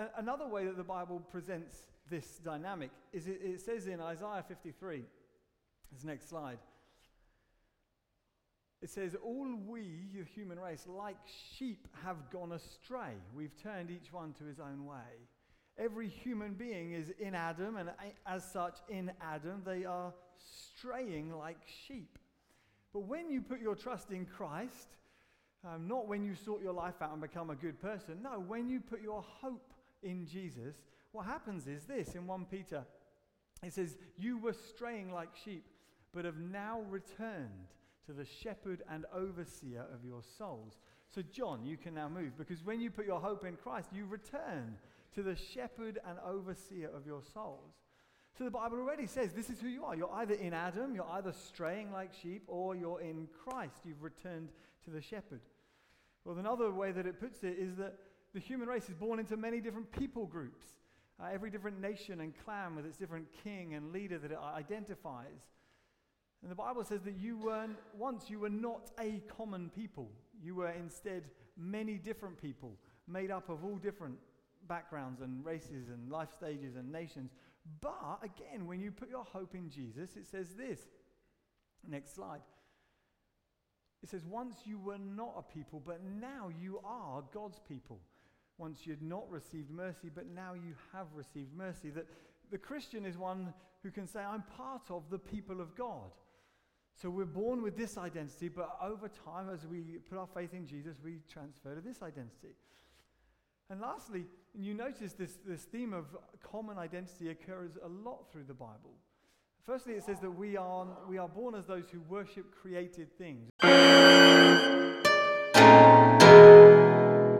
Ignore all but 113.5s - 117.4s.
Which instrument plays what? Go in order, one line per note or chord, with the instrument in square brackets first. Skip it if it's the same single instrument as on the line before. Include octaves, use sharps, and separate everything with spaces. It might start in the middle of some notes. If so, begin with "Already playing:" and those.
[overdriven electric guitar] F3 C#4 [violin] F#6 G6
[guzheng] D5
A#2 A3 C4 C#4 D#4
B2 E3 G#3 B3 A#4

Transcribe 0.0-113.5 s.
Another way that the Bible presents this dynamic is it, it says in Isaiah 53, this next slide, it says, All we, the human race, like sheep, have gone astray. We've turned each one to his own way. Every human being is in Adam, and as such, in Adam, they are straying like sheep. But when you put your trust in Christ, um, not when you sort your life out and become a good person, no, when you put your hope in Jesus, what happens is this in 1 Peter it says, You were straying like sheep, but have now returned to the shepherd and overseer of your souls. So, John, you can now move because when you put your hope in Christ, you return to the shepherd and overseer of your souls. So, the Bible already says this is who you are. You're either in Adam, you're either straying like sheep, or you're in Christ. You've returned to the shepherd. Well, another way that it puts it is that the human race is born into many different people groups. Uh, every different nation and clan with its different king and leader that it identifies. And the Bible says that you were once you were not a common people. You were instead many different people, made up of all different backgrounds and races and life stages and nations. But again, when you put your hope in Jesus, it says this. Next slide. It says, Once you were not a people, but now you are God's people. Once you had not received mercy, but now you have received mercy. That the Christian is one who can say, I'm part of the people of God. So we're born with this identity, but over time, as we put our faith in Jesus, we transfer to this identity. And lastly, you notice this, this theme of common identity occurs a lot through the Bible. Firstly, it says that we are, we are born as those who worship created things.